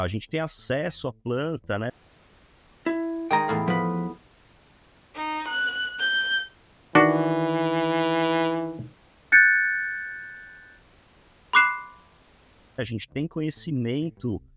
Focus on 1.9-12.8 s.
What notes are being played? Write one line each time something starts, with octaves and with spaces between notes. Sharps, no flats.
E4
D#3 G#3 G5 A#5
E2 A2 F5
F3 B3 B4
D#4
F#6
G6
D#3 E3 D4 F#4
F#6 G6 A6 C#7
B5 C6 D6 F#6 C7 E7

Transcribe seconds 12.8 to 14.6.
A gente tem conhecimento,